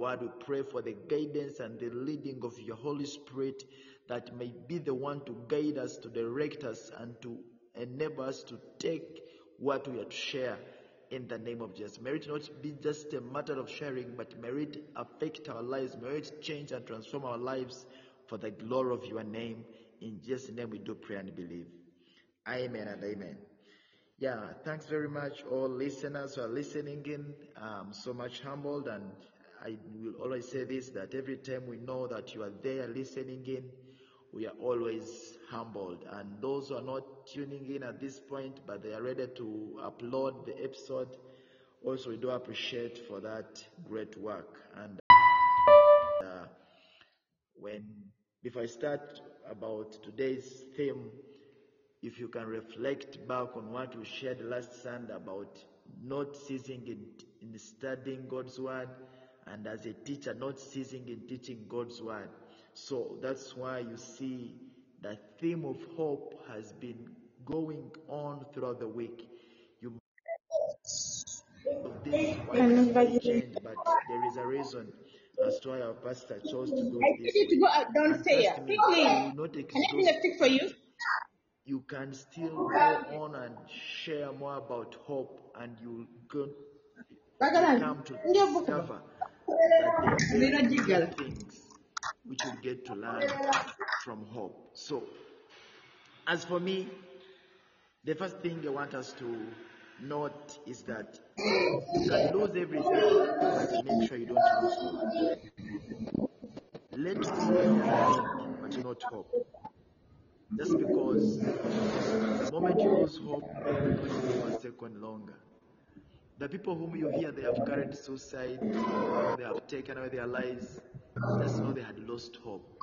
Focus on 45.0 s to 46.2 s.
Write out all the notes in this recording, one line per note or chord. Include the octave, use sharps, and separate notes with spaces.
B5
D5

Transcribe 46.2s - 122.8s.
uh, when before I start about today's theme, if you can reflect back on what we shared last Sunday about not ceasing in, in studying God's word, and as a teacher, not ceasing in teaching God's word. So that's why you see the theme of hope has been going on throughout the week. You this why this change, but there is a reason as to why our pastor chose to do I this need to go out downstairs. Quickly. I will not Can I bring a stick for you? you can still go on and share more about hope and you'll go, come to discover that there are very jiggle. good things which you get to learn from hope. So, as for me, the first thing I want us to note is that you can lose everything, but make sure you don't lose hope. Let hope but not hope. Just because the moment you lose hope, everybody will a second longer. The people whom you hear they have carried suicide, they have taken away their lives, just know they had lost hope.